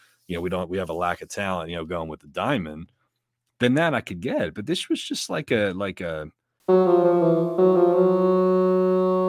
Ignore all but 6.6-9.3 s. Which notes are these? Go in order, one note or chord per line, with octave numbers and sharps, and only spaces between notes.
F#3
F3
F3
E3
F#3
F3
F#3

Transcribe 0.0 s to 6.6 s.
you know, we don't, we have a lack of talent, you know, going with the diamond, then that I could get. But this was just like a like a